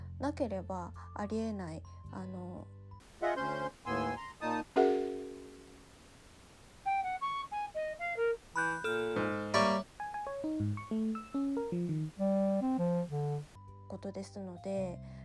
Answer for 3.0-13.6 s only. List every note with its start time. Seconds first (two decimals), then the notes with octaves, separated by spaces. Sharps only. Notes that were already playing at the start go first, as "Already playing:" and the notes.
3.22 F4 G#4 D#5 E5 F#5
3.37 D2 C#4 C5 C6 G6
3.86 D#2 A2 B3 G#5 C6 E6
4.16 A#5 C6
4.41 A#2 D#4 A5 D#6
4.76 C#4 F#4 G#4 A#4 E5 F#5
6.86 G5
7.03 F#5
7.21 C#6
7.52 G#5
7.74 D#5
7.99 F5
8.16 A#4
8.56 E3 B5 F#6 G6
8.84 A#2 A4 F6
9.16 G#2
9.54 G3 A#3 C#5 D5 E5 C#6
10.00 G#5
10.14 G#5
10.27 C#5
10.44 D#4
10.60 G#2
10.77 C#6
10.91 A3
11.15 E6
11.34 C#4
11.57 A#4
11.72 F3
11.89 D#3
12.19 G3
12.62 C4
12.79 F3
13.09 D3